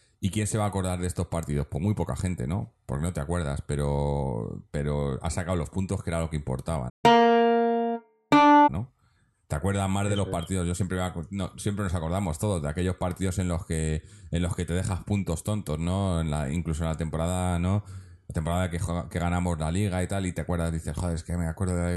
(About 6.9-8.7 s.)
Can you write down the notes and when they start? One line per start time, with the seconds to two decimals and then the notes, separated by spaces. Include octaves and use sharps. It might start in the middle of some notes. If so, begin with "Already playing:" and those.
7.05 A#3
8.32 D4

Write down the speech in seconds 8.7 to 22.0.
¿no? ¿Te acuerdas más de los partidos? Yo siempre no, siempre nos acordamos todos de aquellos partidos en los que en los que te dejas puntos tontos, ¿no? En la, incluso en la temporada, ¿no? La temporada que, ganamos la liga y tal, y te acuerdas, dices, joder, es que me acuerdo de